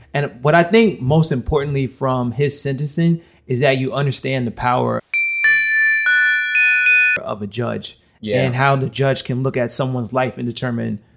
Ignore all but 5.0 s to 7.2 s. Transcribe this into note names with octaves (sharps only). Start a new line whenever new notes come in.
D7
A6
F#6
D#7
D#7